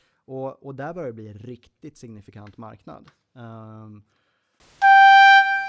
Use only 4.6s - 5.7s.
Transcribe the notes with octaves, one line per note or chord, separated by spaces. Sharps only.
G5